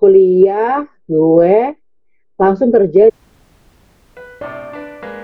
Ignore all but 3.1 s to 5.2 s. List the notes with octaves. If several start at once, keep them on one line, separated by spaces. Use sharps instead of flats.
B4
A2 C3 D5
D4 B4
G#3 A#3 B4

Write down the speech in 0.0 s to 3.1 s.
kuliah gue langsung kerja